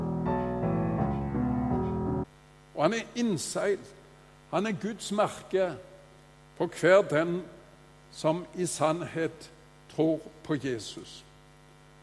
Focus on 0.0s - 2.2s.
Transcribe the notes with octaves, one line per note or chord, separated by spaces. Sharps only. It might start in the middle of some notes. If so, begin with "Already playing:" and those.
Already playing: E1 E2 B2
B1 A5
A2 E3
C#2
B2
E1
C#3